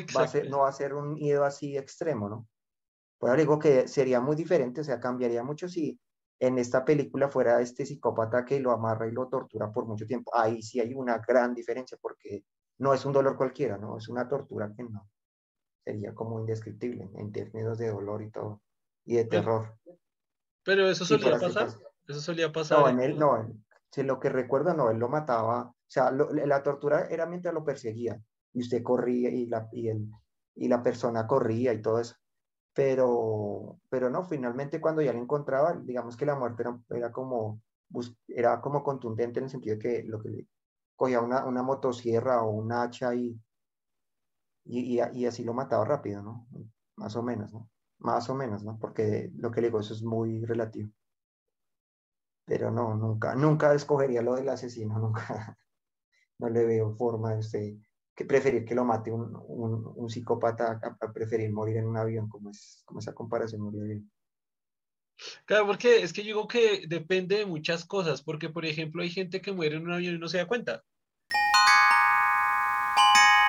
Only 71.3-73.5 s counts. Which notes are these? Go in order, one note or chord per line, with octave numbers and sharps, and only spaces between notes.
G#5 A#6
A#5 C6 D#6 F#6 D#7
D6 D#6 G6 G#6 B6 C#7
A#5
G#5 A#5 C6 F#7
D#6 G#6 A#6 C#7 D#7